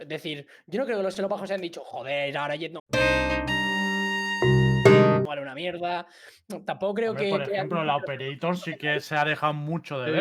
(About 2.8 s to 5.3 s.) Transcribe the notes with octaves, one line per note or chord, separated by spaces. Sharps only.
C2 D4 D#4 C5
G3 A#5
C2 F#4
G2 C3 D#3 G#3 D4 G4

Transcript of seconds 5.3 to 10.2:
vale una mierda. Tampoco creo Hombre, que. por que ejemplo, haya- la Operator sí que se ha dejado mucho de Te ver.